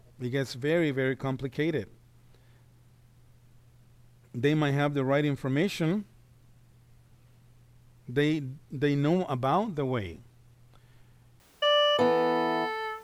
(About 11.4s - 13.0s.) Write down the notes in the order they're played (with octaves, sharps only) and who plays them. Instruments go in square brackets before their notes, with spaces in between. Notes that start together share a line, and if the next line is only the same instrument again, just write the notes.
[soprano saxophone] D5
[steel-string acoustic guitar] E3 B3 [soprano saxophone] A4